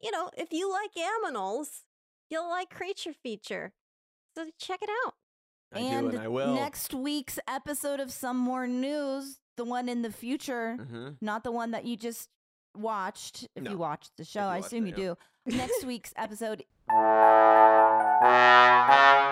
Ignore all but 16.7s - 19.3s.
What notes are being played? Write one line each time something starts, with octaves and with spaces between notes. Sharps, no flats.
A2 A5
G#5
A5
A5
F#5
B2 G#5
C#3 G#5